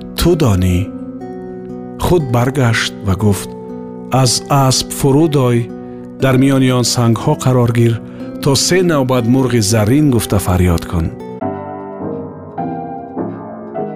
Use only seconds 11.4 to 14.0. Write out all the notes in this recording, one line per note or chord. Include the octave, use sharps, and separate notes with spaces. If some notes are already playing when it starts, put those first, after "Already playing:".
G1 G2 D3 E5 F#5
G1 F#2 D#3 G#3 C4
F#1 E2 C3 E3 F5 G5
A1 A2 F3 G#3
D#3 G#3 E5 F#5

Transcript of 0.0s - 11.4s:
ту донӣ худ баргашт ва гуфт аз асп фуруд ой дар миёни он сангҳо қарор гир то се навбат мурғи зарин гуфта фарёд кун.